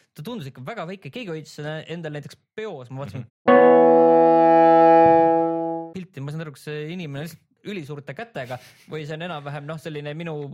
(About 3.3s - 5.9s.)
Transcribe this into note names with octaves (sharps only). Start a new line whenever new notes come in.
E3 B3 C#5